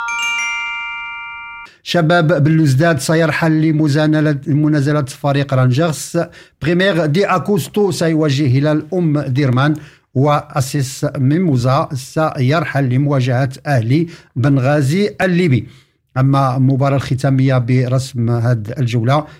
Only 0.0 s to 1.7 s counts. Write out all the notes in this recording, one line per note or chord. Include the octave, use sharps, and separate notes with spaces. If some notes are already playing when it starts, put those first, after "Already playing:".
Already playing: A#5 D6 F6
D7
F7
D7
C7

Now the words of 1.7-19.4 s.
شباب بلوزداد سيرحل لمنازلة فريق رانجرز بريميرو دي أغوستو سيواجه هلال أم درمان. وأسيك ميموزا سيرحل لمواجهة أهلي بنغازي الليبي. أما المباراة الختامية برسم هذه الجولة